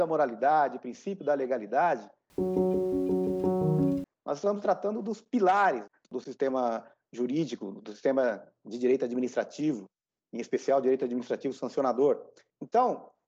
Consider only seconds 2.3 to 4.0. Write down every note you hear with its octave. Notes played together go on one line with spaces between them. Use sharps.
F#3
F#3
F#3
C#4
F#3
F#3
F#3
D#3
C#4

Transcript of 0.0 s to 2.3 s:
da moralidade, princípio da legalidade,